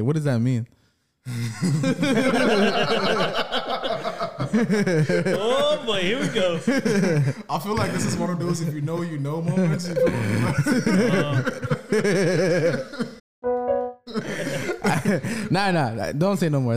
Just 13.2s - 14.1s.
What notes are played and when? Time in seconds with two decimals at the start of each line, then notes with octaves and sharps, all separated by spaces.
13.44 B3 B4
13.68 C#5